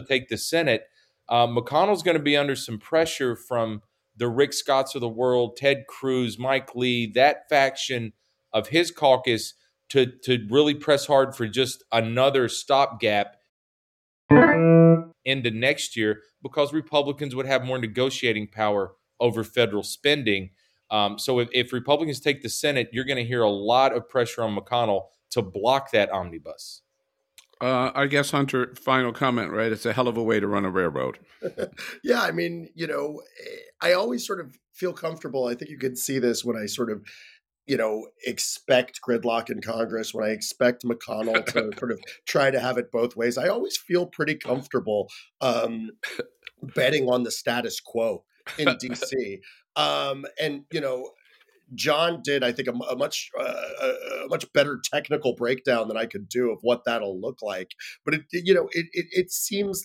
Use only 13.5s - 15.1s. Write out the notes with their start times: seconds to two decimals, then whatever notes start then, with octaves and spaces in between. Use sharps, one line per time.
14.31 D3
14.36 B3
14.42 E4
14.47 D4
14.53 E3